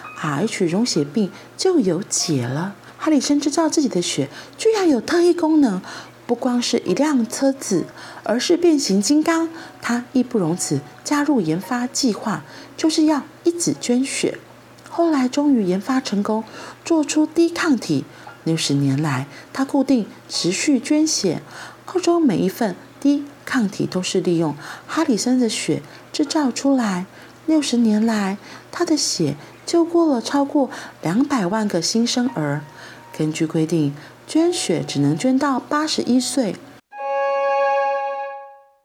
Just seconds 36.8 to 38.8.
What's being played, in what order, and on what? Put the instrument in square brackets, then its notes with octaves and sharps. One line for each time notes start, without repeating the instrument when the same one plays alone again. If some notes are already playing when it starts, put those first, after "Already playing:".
[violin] C#5 G#5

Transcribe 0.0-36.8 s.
Rh 溶血病就有解了。哈里森知道自己的血居然有特异功能，不光是一辆车子，而是变形金刚。他义不容辞加入研发计划，就是要一直捐血。后来终于研发成功，做出低抗体。六十年来，他固定持续捐血。澳洲每一份低抗体都是利用哈里森的血制造出来。六十年来，他的血救过了超过两百万个新生儿。根据规定，捐血只能捐到八十一岁，